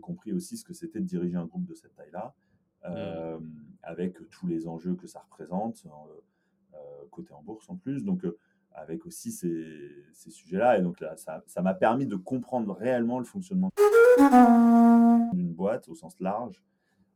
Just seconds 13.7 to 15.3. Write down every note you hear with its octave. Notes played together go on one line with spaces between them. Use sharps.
G#4
A#4
B4
C#4
B3
A#3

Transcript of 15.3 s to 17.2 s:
d'une boîte au sens large.